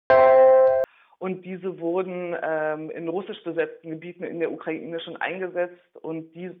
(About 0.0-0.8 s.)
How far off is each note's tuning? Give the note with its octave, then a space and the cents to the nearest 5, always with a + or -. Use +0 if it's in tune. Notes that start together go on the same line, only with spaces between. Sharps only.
C5 +0 E5 +0 G5 +0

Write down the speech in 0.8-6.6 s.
und diese wurden ähm, in russisch besetzten Gebieten in der Ukraine schon eingesetzt und die,